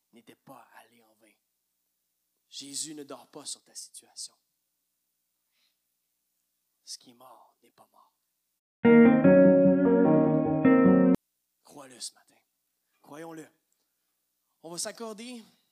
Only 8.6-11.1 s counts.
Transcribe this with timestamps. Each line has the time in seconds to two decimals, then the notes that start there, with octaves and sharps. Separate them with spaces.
8.85 D#3 A#3
9.05 D#3 C4
9.24 F#3 C#4
9.45 F#3
9.65 F#3
9.85 A#3
10.05 D#3
10.25 D#3
10.45 D#3
10.65 A#3 C4
10.85 F#3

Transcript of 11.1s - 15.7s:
Crois-le ce matin. Croyons-le. On va s'accorder